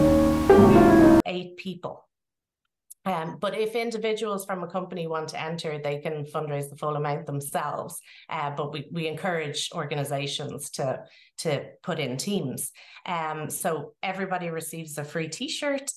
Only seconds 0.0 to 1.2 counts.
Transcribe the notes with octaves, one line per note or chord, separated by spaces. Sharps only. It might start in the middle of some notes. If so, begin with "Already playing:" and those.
Already playing: D#2 D#3 C#4
G4
C#2 C3 E3 F#4
F4
E4
D#4